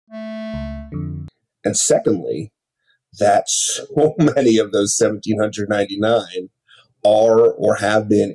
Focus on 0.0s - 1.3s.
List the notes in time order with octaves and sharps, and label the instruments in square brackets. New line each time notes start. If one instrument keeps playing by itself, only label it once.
[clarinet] A3
[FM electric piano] C#2
F2 D3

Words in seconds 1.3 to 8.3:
And secondly, that so many of those 1,799 are or have been